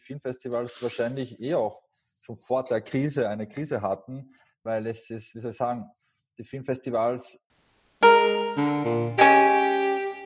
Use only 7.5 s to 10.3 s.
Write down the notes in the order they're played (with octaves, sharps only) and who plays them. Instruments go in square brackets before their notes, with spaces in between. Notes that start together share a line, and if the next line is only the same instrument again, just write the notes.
[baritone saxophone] G#3 [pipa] A#4
[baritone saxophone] D3
A#2
[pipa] G#3 C#4 [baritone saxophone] G4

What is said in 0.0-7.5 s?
Filmfestivals wahrscheinlich eh auch schon vor der Krise eine Krise hatten, weil es ist, wie soll ich sagen, die Filmfestivals